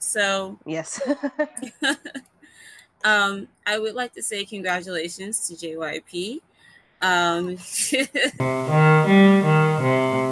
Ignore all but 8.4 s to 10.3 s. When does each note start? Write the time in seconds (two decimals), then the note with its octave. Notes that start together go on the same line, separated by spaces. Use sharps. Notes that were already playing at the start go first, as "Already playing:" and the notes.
Already playing: C3
8.70 D#3
9.07 G3
9.44 D#3
9.82 C3